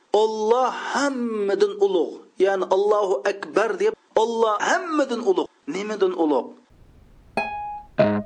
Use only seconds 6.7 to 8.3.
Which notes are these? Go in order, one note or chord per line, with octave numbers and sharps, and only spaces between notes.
G#5
C#2 G#2 D#5